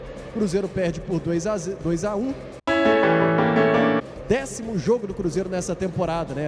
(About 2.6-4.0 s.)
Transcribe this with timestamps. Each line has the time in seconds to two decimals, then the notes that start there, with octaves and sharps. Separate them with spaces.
2.67 C#4 E4
2.85 A3 C#4
3.03 E3 G3
3.21 E3 G3
3.38 G3 A#3
3.56 A3 C#4
3.74 A#3 D4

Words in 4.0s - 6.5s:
décimo jogo do Cruzeiro nessa temporada, né?